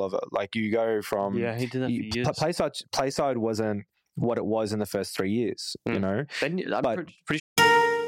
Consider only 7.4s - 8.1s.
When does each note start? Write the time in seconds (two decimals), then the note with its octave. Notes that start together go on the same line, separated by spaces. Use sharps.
7.58 A#4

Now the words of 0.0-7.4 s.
of it like you go from yeah, he did that for you, years. Playside Playside wasn't what it was in the first three years. You Mm. know, They, I'm But- pretty, pretty